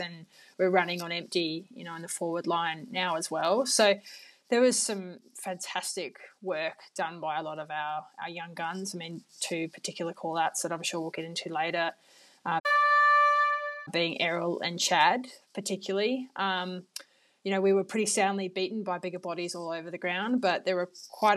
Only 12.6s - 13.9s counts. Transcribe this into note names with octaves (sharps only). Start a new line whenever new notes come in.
D5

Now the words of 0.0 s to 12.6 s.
and we're running on empty, you know, in the forward line now as well. So there was some fantastic work done by a lot of our, our young guns. I mean, two particular call outs that I'm sure we'll get into later, uh,